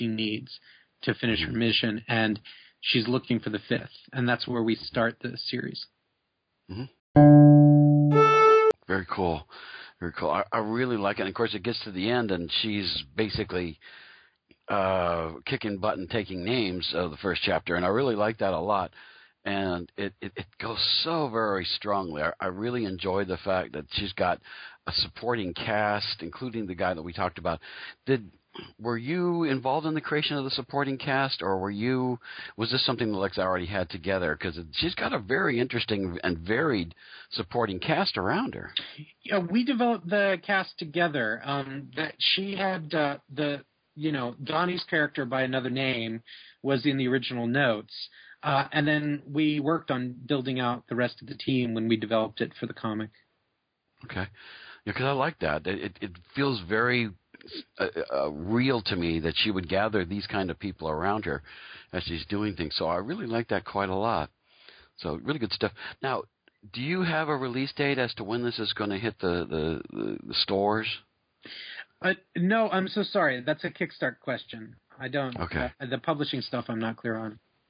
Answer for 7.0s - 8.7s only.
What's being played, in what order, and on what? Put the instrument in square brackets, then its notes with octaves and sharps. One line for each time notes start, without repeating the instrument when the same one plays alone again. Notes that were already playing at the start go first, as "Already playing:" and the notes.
[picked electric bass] D3
[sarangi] A4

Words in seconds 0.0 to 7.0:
she needs to finish her hmm. mission, and she's looking for the fifth. And that's where we start the series. Mm-hmm.